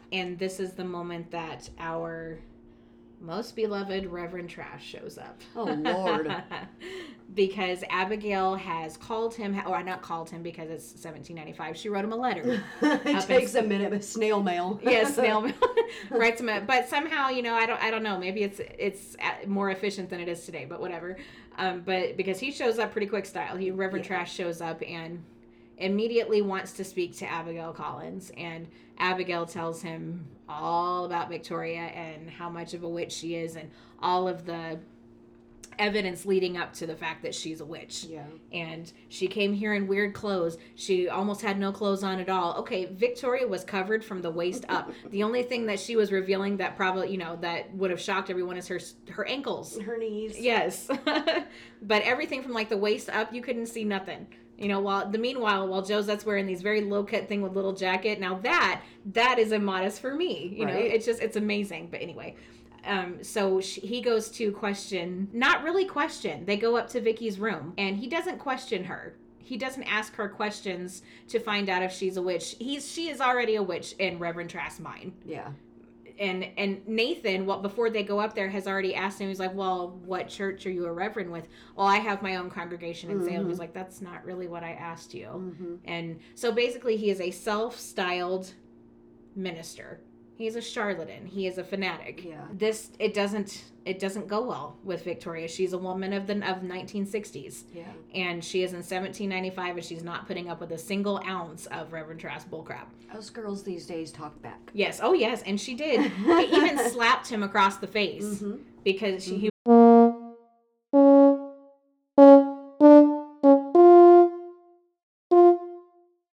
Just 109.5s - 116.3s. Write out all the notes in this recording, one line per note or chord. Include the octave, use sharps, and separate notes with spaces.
A#3
C#4
C#4
D4
C#4
F4
F4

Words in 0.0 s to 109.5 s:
And this is the moment that our most beloved Reverend Trask shows up. Oh, Lord. because Abigail has called him, or I not called him because it's 1795. She wrote him a letter. it takes a minute, but snail mail. yes, snail mail. writes him a, but somehow you know I don't I don't know maybe it's it's uh, more efficient than it is today but whatever um, but because he shows up pretty quick style he Reverend Yeah. Trask shows up and immediately wants to speak to Abigail Collins and Abigail tells him all about Victoria and how much of a witch she is and all of the evidence leading up to the fact that she's a witch. Yeah. And she came here in weird clothes. She almost had no clothes on at all. Okay, Victoria was covered from the waist up. the only thing that she was revealing that probably, you know, that would have shocked everyone is her her ankles. Her knees. Yes. but everything from like the waist up, you couldn't see nothing. You know, while the meanwhile, while Josette's wearing these very low cut thing with little jacket, now that that is immodest for me. You know, it's just it's amazing. But anyway, um, so she, he goes to question, not really question. They go up to Vicky's room, and he doesn't question her. He doesn't ask her questions to find out if she's a witch. He's she is already a witch in Reverend Trask's mind Yeah. and and Nathan, well, before they go up there, has already asked him. He's like, "Well, what church are you a reverend with?" Well, I have my own congregation in Salem. He's like, "That's not really what I asked you." And so basically, he is a self-styled minister. He's a charlatan. He is a fanatic. Yeah. This it doesn't it doesn't go well with Victoria. She's a woman of the of 1960s. Yeah. And she is in 1795, and she's not putting up with a single ounce of Reverend Trask bullcrap. Us girls these days talk back. Yes. Oh, yes. And she did. He even slapped him across the face mm-hmm. because she, he mm-hmm.